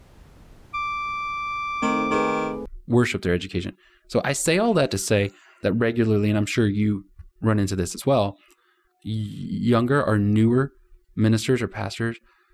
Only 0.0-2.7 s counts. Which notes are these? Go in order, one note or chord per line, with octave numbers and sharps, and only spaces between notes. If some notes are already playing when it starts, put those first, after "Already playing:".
D6
D#3 A3 C4 D#4
D#3 G4 G#4 B4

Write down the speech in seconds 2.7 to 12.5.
worship their education. So I say all that to say that regularly, and I'm sure you run into this as well, younger or newer ministers or pastors